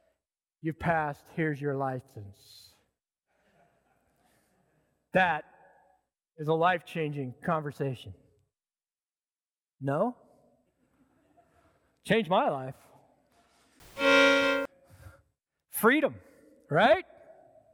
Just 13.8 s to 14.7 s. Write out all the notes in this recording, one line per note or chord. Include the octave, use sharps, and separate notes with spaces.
C#4 A#4 C5